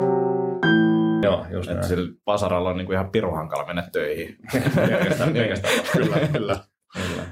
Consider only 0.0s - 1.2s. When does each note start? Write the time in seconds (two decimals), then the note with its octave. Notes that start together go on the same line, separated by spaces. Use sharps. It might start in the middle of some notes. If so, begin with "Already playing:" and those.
Already playing: C3 F#3
0.63 A2 E3 G6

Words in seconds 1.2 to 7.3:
Joo, just että sillä pasaralla on niin kuin ihan piruhankala mennä töihin. kyllä, kyllä. kyllä.